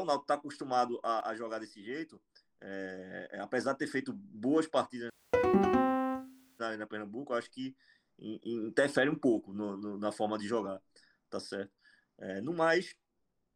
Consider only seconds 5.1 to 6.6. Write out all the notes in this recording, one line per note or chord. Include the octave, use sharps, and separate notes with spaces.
B4
F#4
G3
F#4
C4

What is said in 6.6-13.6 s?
na Arena Pernambuco, acho que in, interfere um pouco no, no, na forma de jogar, tá certo? É, no mais,